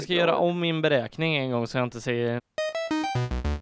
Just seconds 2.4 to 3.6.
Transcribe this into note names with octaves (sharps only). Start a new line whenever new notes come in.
D#5
E5
D#4
G5
B2
B1
D2